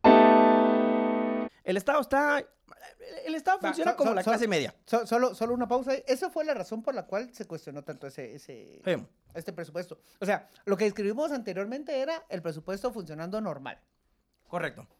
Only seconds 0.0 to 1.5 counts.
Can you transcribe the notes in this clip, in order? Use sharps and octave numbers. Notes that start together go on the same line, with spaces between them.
A3 B3 D#4 G4 A5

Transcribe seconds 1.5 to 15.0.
El Estado está... El Estado funciona so- como so- la so- clase media. so- solo, solo una pausa. Esa fue la razón por la cual se cuestionó tanto ese, ese, Sí. este presupuesto. O sea, lo que escribimos anteriormente era el presupuesto funcionando normal. Correcto.